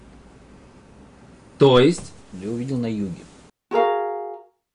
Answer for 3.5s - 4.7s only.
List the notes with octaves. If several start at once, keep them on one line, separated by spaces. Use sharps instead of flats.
F#4 G#4 A#4 F5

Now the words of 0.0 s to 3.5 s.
То есть... Я увидел на юге.